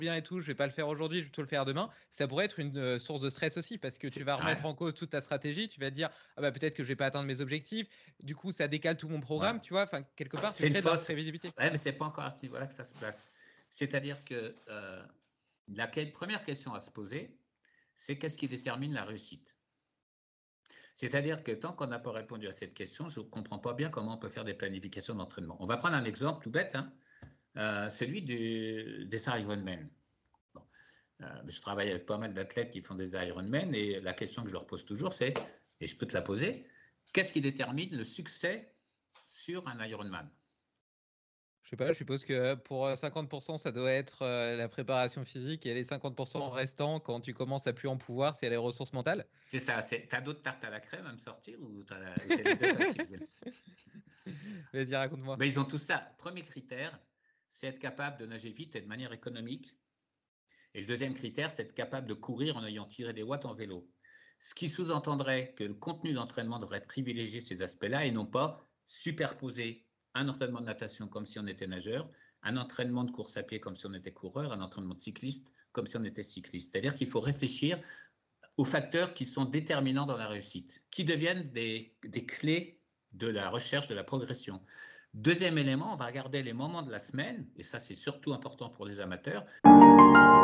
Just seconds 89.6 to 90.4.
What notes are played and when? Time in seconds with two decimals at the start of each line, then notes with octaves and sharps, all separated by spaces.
89.64 D#2 D3 G3 A#3 D4 G#5
89.81 A#5
89.99 C6
90.15 F6